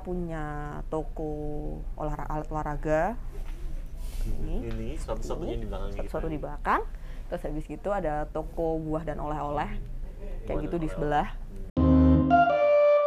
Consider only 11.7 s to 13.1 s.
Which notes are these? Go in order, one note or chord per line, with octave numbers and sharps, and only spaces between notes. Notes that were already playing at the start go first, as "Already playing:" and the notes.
D#2 C4
F5
D5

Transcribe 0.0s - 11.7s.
punya toko olahraga alat olahraga ini Ini satu-satunya di belakang satu-satu di belakang. Terus habis gitu ada toko buah dan oleh-oleh kayak gitu di sebelah.